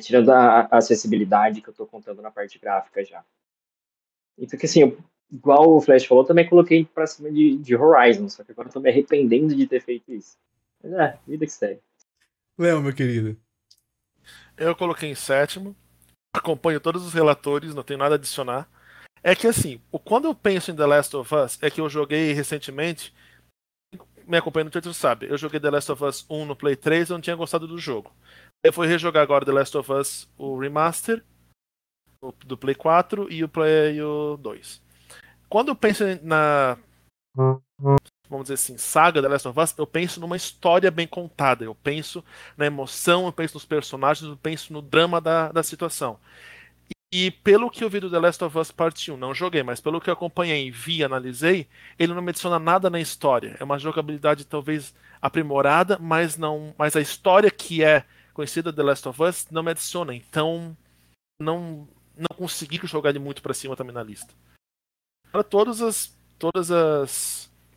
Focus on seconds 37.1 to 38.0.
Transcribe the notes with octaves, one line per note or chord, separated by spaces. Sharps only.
C3
C#3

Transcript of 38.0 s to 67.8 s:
vamos dizer assim, saga The Last of Us, eu penso numa história bem contada. Eu penso na emoção, eu penso nos personagens, eu penso no drama da, da situação. E pelo que eu vi do The Last of Us Part 1, não joguei, mas pelo que eu acompanhei, vi, analisei, ele não me adiciona nada na história. É uma jogabilidade talvez aprimorada, mas não, mas a história que é conhecida The Last of Us não me adiciona. Então, não não consegui jogar ele muito para cima também na lista. Para todas as todas as